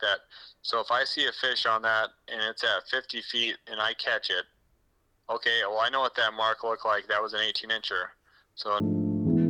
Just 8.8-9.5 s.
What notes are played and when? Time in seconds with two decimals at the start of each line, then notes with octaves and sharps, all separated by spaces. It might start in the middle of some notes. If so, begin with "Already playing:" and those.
Already playing: G#2 F3 A3 D4
9.25 E3 G#3 B3 E4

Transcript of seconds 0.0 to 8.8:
that. So if I see a fish on that and it's at 50 feet and I catch it, okay, well I know what that mark looked like. That was an 18 incher. So